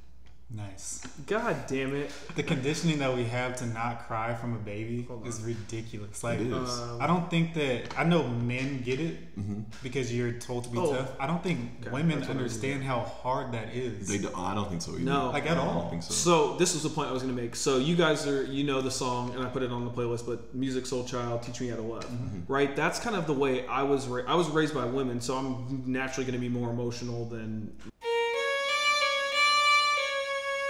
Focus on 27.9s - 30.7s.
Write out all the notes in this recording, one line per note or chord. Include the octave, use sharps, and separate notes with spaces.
A#4
C#5
D5
C#5
D5
C#5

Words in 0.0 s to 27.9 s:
Nice. God damn it! The conditioning that we have to not cry from a baby is ridiculous. Like, It is. Um, I don't think that I know men get it because you're told to be Oh. tough. I don't think Okay, women that's what I was understand how hard that is. They don't, I don't think so either. No. like at I all. don't think so. So this was the point I was going to make. So you guys are, you know, the song, and I put it on the playlist. But "Musiq Soulchild," "Teach Me How to Love," Mm-hmm. right? That's kind of the way I was. Ra- I was raised by women, so I'm naturally going to be more emotional than